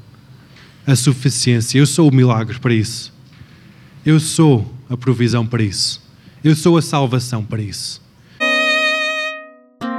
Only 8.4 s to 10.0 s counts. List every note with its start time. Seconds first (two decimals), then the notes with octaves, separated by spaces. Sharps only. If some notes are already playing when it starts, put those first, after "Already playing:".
Already playing: B3 C#4 D#5
9.81 A#3 C4